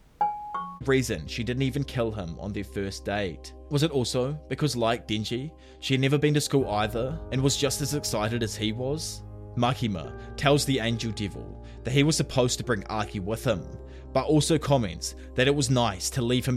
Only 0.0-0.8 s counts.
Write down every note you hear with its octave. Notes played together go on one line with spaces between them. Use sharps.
G#5
C#6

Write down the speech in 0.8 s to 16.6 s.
reason she didn't even kill him on their first date. Was it also because, like Denji, she had never been to school either and was just as excited as he was? Makima tells the Angel Devil that he was supposed to bring Aki with him, but also comments that it was nice to leave him